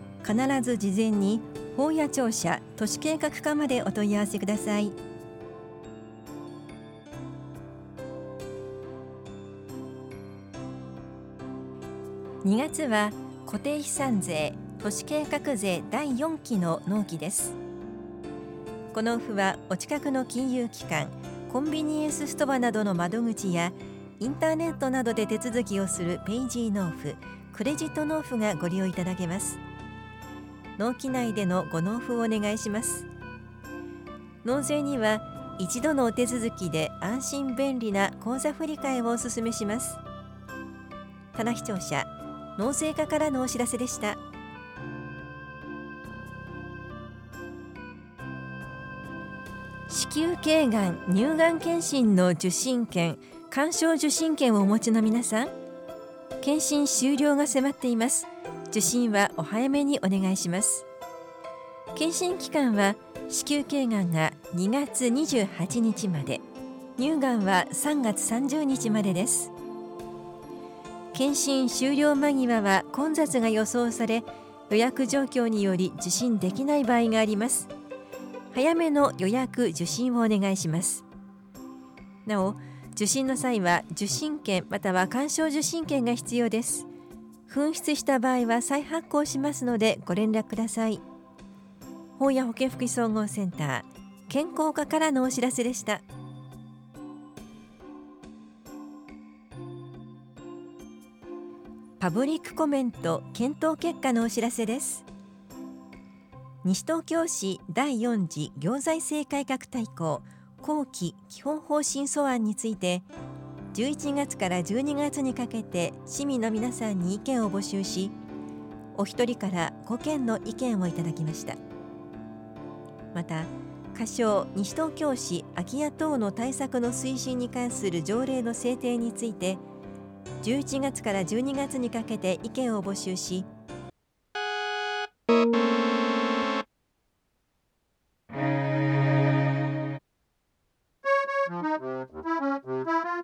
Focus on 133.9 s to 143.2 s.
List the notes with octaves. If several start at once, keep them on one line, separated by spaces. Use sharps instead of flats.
G#4 F#5
A#3 E4 A#4 C#5 D#5
A3 C4 C#4
C#3 D#4
C#5
C#5
F3
D#4
C3
D#2
E4
C#4
C3
E4
F4